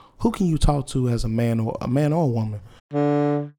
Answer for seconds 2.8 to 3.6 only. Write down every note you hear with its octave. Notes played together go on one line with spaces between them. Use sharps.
D3